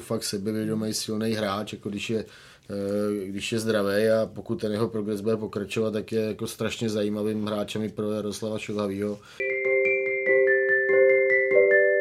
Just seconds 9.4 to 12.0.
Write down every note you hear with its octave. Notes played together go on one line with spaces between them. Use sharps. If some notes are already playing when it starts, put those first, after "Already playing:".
Already playing: G4 C5 B6 D7
C7
G4 C5 C7
D7
C7
G4 C5 B6
A6
A6
G4 C5 C7
C7
B6
G4 B4 D5 C7
A6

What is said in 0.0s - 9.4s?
fakt sebevědomý silný hráč, jako když je, e, když je zdravý a pokud ten jeho progres bude pokračovat, tak je jako strašně zajímavým hráčem i pro Jaroslava Šilhavýho